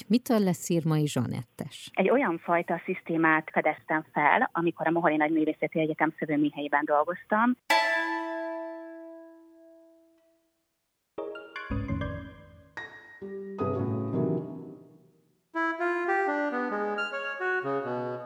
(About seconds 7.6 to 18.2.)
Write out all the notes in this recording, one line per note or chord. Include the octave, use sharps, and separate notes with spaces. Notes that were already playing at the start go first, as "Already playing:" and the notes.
E4 A5
E4 G#4 A#4 C#5 D#5
F6
C6 C#6 F#6 G#6 A6 D7
G1 C2 G#2 C#4 B4 D#6
A1 F2 A2 D#3 C#4 C6
B4 D5 C6 G6 G#6
A#6
G3
G1 C3 G#4 B4 D#6
A2 C#3 F#4
C3 D#3 E3 F#3 A#3 D4
E4
F4
G4
D4
B3
G#3
F6
C#5
F#4
C#3
B2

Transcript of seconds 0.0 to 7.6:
Mitől lesz Szirmai Zsanettes? Egy olyan fajta szisztémát fedeztem fel, amikor a Moholi Nagyművészeti Egyetem szövőműhelyében dolgoztam.